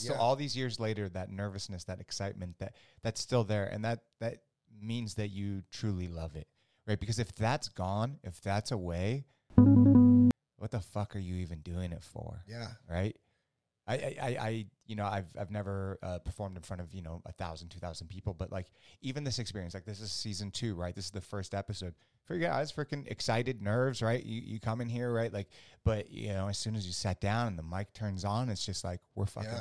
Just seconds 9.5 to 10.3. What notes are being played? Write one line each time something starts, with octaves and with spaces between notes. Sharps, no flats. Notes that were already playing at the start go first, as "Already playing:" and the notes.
G#2 B3
C#4
B3
C#4
B3